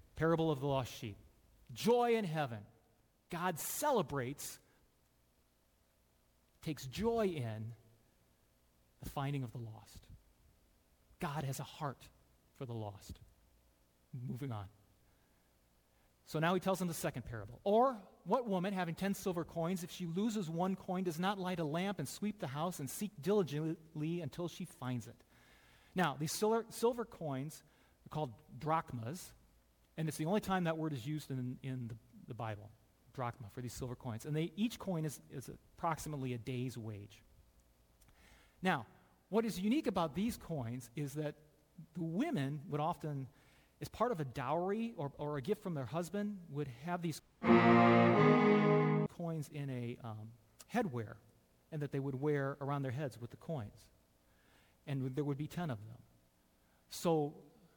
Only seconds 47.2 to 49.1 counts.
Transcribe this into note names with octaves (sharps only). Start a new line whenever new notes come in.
A#2 F3 A#3
D#3 G#3 B3